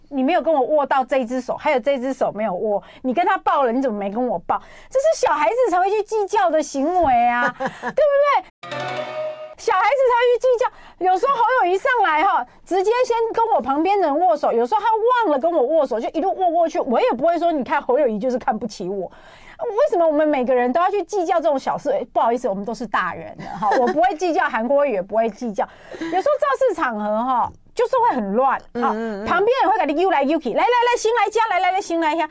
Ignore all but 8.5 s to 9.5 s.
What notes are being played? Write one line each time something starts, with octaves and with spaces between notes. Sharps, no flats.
F3
D4
F#4
B3
D#4